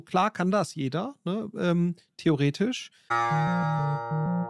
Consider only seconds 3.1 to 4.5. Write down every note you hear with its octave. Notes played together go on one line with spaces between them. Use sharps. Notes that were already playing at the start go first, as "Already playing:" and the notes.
Already playing: A#2
D#3
F3
D#3
D3
D#3
F3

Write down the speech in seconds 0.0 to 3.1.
Klar kann das jeder, ne? ähm, theoretisch.